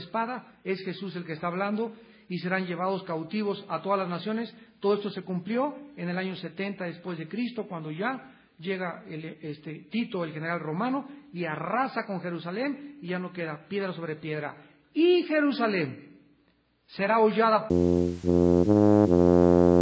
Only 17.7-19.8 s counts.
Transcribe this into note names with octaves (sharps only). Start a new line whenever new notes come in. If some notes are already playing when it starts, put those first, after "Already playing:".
Already playing: F2
F2
G#2
F2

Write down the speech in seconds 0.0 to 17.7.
espada, es Jesús el que está hablando, y serán llevados cautivos a todas las naciones. Todo esto se cumplió en el año 70 después de Cristo, cuando ya llega este, Tito, el general romano, y arrasa con Jerusalén, y ya no queda piedra sobre piedra. Y Jerusalén será hollada